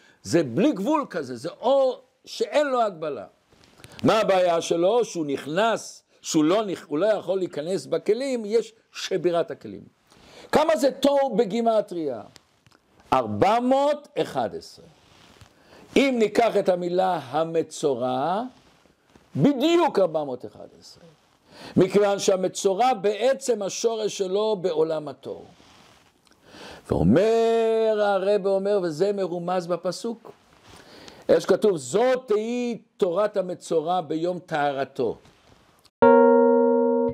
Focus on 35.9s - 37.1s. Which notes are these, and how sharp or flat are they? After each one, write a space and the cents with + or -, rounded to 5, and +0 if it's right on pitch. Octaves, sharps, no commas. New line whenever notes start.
B3 +0 A#4 +0 C#5 -25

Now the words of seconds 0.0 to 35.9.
זה בלי גבול כזה, זה אור שאין לו הגבלה. מה הבעיה שלו? שהוא נכנס, שהוא לא, לא יכול להיכנס בכלים, יש שבירת הכלים. כמה זה תוהו בגימטריה? 411. אם ניקח את המילה המצורע, בדיוק 411. מכיוון שהמצורע בעצם השורש שלו בעולם התור. ואומר הרב אומר, וזה מרומז בפסוק, יש כתוב, זאת תהי תורת המצורע ביום טהרתו.